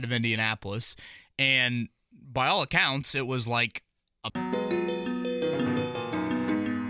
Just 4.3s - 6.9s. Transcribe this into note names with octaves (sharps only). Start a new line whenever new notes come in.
F#3 B3
G#3 B4
F#3 F4
B4
B3
B4
D#3 B4
C#3
B3
B2
B2 B4
A#2 B4
F#2 D#4
B3
G#2 D#4
B3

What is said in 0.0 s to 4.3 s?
of Indianapolis, and by all accounts, it was like a